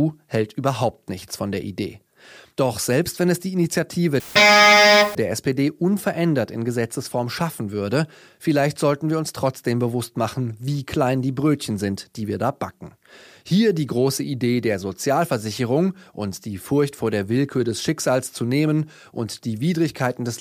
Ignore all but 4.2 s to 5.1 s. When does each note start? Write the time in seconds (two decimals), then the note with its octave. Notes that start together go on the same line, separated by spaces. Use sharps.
4.36 G#3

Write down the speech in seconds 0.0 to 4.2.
hält überhaupt nichts von der Idee. Doch selbst wenn es die Initiative